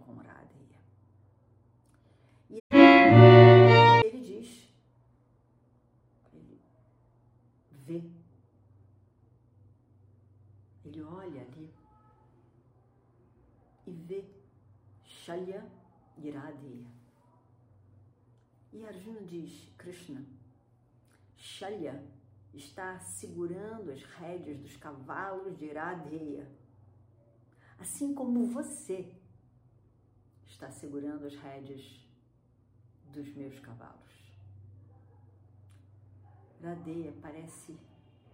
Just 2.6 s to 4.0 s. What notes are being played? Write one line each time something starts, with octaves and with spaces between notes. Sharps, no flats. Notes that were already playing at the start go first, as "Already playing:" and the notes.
C#4 E4 F4
A#2 D4 F#4
A#4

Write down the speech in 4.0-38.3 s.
ele diz, ele vê, ele olha ali e vê Shalya Iradeya. E Arjuna diz, Krishna, Shalya está segurando as rédeas dos cavalos de Iradeya, assim como você está segurando as rédeas dos meus cavalos. Radeia parece